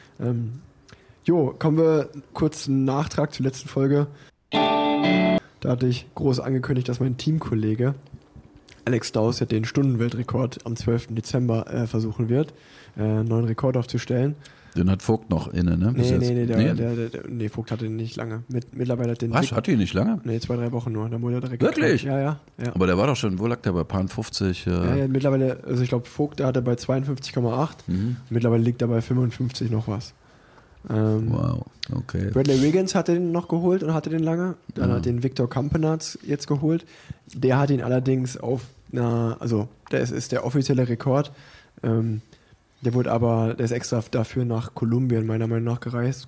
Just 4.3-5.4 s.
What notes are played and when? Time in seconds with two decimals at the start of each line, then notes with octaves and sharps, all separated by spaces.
4.53 D3 A3 D4 G4
5.03 D3 F#3 A3 E4